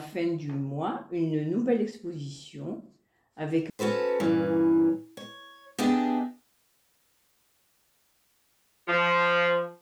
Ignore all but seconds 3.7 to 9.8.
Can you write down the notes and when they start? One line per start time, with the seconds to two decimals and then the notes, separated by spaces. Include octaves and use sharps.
3.79 C#4 F#4 A4 B4 C5
4.20 G2 A#2 E3 C#4
5.17 C#5
5.78 B3 D4 G4 G#4 D#5 E5
8.88 F3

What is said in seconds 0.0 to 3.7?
fin du mois, une nouvelle exposition avec